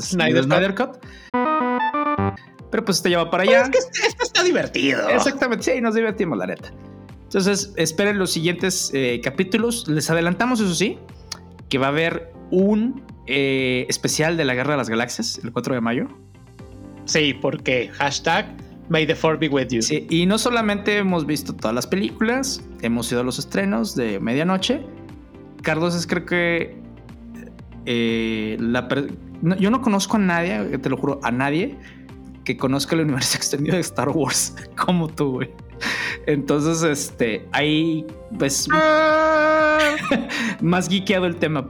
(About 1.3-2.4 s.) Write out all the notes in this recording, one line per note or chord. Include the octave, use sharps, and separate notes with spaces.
B3
D#4
B3
A5
D4
D4
G2